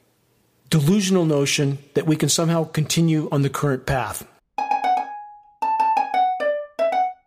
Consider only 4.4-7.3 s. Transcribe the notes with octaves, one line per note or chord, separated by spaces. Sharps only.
G#5
G#5
F#5
G#5
A5
A5
G#5
F#5
D5
E5
F#5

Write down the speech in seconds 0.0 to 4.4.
delusional notion that we can somehow continue on the current path.